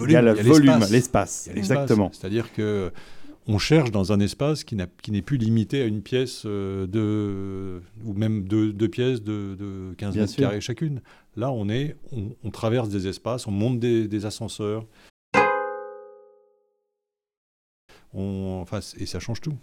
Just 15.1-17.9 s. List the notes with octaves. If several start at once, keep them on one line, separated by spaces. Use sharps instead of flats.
G#4 B4 C5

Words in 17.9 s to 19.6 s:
on, enfin, et ça change tout.